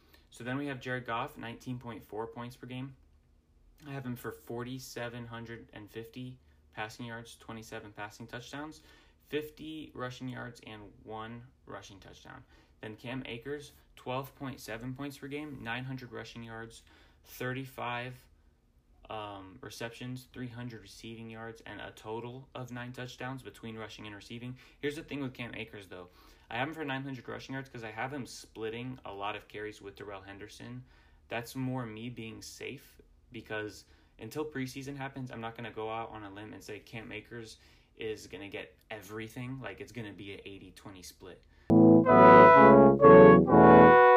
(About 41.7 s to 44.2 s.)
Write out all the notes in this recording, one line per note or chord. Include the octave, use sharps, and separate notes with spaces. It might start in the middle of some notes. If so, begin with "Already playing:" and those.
Already playing: A2 E3 B3
A1 A2 F#3 B3 B4 E5
C#2 C#3 A3 C#4
E2 C#3 F#3 A4 C#5
E2 B2 A3 C#4 F#4 B4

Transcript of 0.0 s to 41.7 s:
So then we have Jared Goff, 19.4 points per game. I have him for 4,750 passing yards, 27 passing touchdowns. 50 rushing yards and one rushing touchdown. Then Cam Akers, 12.7 points per game, 900 rushing yards, 35 um, receptions, 300 receiving yards, and a total of nine touchdowns between rushing and receiving. Here's the thing with Cam Akers, though. I have him for 900 rushing yards because I have him splitting a lot of carries with Darrell Henderson. That's more me being safe because until preseason happens, I'm not going to go out on a limb and say Cam Akers is going to get everything. Like it's going to be an 80 20 split.